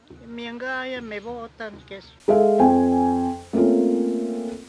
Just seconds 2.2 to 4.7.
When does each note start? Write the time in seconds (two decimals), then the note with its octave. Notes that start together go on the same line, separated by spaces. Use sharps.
2.28 G#3 G#4 A4 E5 F5
2.59 F2 G5 G#5
3.53 A3 A#3 C4 C#4 F4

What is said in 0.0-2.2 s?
Me engañan, me votan, que